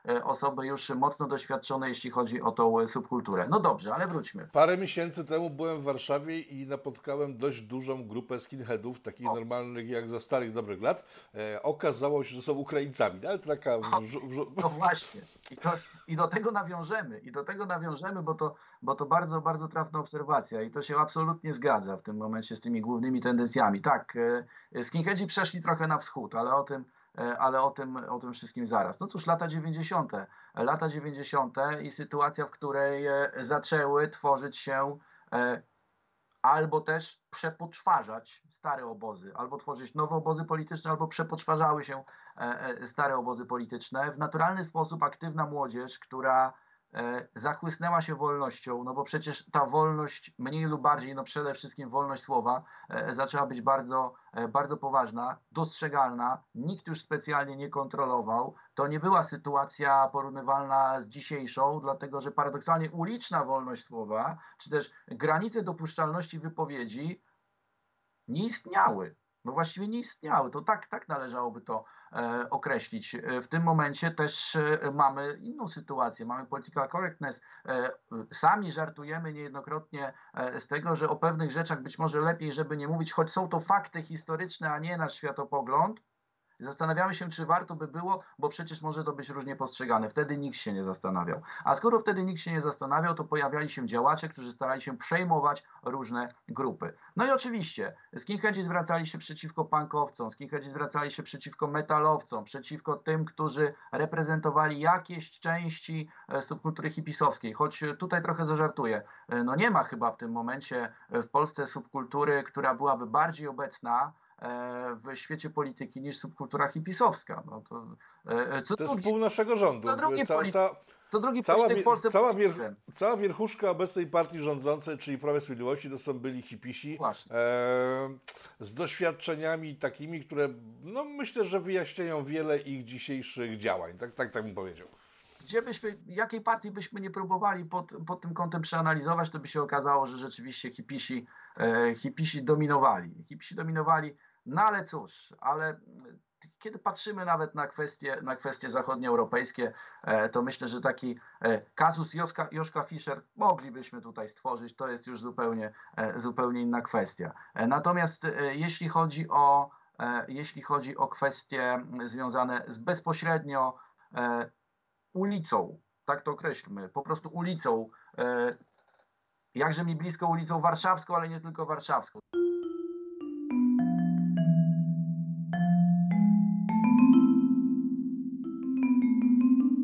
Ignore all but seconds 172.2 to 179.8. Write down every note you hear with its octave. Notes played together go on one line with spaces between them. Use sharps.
F4
E4
D4
B3
F3
F3
F3
E3
F3
G#3
A3
B3
C4
E4
E4
C4
C4
B3
A3
B3
C4
D4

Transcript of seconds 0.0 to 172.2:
osoby już mocno doświadczone, jeśli chodzi o tą subkulturę. No dobrze, ale wróćmy. Parę miesięcy temu byłem w Warszawie i napotkałem dość dużą grupę skinheadów, takich o. normalnych jak za starych dobrych lat. okazało się, że są Ukraińcami, ale taka no właśnie. I, to, I do tego nawiążemy. I do tego nawiążemy, bo to, bo to bardzo, bardzo trafna obserwacja i to się absolutnie zgadza w tym momencie z tymi głównymi tendencjami. Tak, e, skinheadzi przeszli trochę na wschód, ale o tym, e, ale o tym, o tym wszystkim zaraz. No cóż, lata 90. Lata 90. i sytuacja, w której e, zaczęły tworzyć się albo też przepoczwarzać stare obozy, albo tworzyć nowe obozy polityczne, albo przepoczwarzały się e, e, stare obozy polityczne. W naturalny sposób aktywna młodzież, która zachłysnęła się wolnością, no bo przecież ta wolność mniej lub bardziej, no przede wszystkim wolność słowa, e, zaczęła być bardzo, e, bardzo poważna, dostrzegalna, nikt już specjalnie nie kontrolował. To nie była sytuacja porównywalna z dzisiejszą, dlatego że paradoksalnie uliczna wolność słowa, czy też granice dopuszczalności wypowiedzi nie istniały no właściwie nie istniały. To tak, tak należałoby to e, określić. E, w tym momencie też e, mamy inną sytuację. Mamy political correctness. Sami żartujemy niejednokrotnie z tego, że o pewnych rzeczach być może lepiej, żeby nie mówić, choć są to fakty historyczne, a nie nasz światopogląd. Zastanawiamy się, czy warto by było, bo przecież może to być różnie postrzegane. Wtedy nikt się nie zastanawiał. A skoro wtedy nikt się nie zastanawiał, to pojawiali się działacze, którzy starali się przejmować różne grupy. No i oczywiście skinheadzi zwracali się przeciwko punkowcom, skinheadzi zwracali się przeciwko metalowcom, przeciwko tym, którzy reprezentowali jakieś części e, subkultury hipisowskiej. Choć tutaj trochę zażartuję. E, no nie ma chyba w tym momencie w Polsce subkultury, która byłaby bardziej obecna w świecie polityki niż subkultura hipisowska. No to, co to drugi, jest pół naszego rządu. Co drugi, ca, ca, co drugi cała, w Polsce cała, wier, cała wierchuszka obecnej partii rządzącej, czyli Prawa Sprawiedliwości, to są byli hipisi e, z doświadczeniami takimi, które no, myślę, że wyjaśniają wiele ich dzisiejszych działań. Tak, tak, tak bym powiedział gdzie byśmy, jakiej partii byśmy nie próbowali pod, pod tym kątem przeanalizować, to by się okazało, że rzeczywiście hipisi, e, hipisi dominowali. Hipisi dominowali, no ale cóż, ale kiedy patrzymy nawet na kwestie, na kwestie zachodnioeuropejskie, e, to myślę, że taki e, kazus Joszka, Joszka Fischer moglibyśmy tutaj stworzyć. To jest już zupełnie, e, zupełnie inna kwestia. Natomiast jeśli chodzi o, jeśli chodzi o kwestie związane z bezpośrednio ulicą, tak to określmy, po prostu ulicą, jakże mi blisko ulicą Warszawską, ale nie tylko Warszawską.